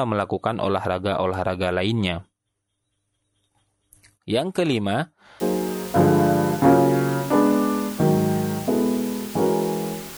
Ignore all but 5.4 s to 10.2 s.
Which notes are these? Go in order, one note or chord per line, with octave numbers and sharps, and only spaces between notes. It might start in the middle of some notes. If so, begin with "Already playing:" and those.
Already playing: F#3 A#3 D#4 G#4 C5
G2 D3 F3 G#3
C#3 F#3 A#3 C#4 F4
G#3 B3 D4
G#2 D#3 F#3
B2 G#3 B3 E4 A4
E3 G#3 C#4 F#4 A#4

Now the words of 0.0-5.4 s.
melakukan olahraga-olahraga lainnya. Yang kelima,